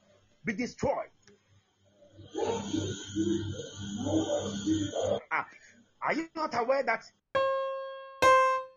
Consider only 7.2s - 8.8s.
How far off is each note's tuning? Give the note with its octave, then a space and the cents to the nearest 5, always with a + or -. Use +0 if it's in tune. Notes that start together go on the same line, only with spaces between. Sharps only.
C5 +45
C5 -5